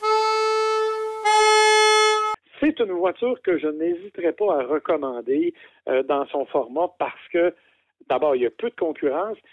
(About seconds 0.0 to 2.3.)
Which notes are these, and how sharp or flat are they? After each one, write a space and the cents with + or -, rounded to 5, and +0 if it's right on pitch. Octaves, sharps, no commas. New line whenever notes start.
A4 -10
A4 -40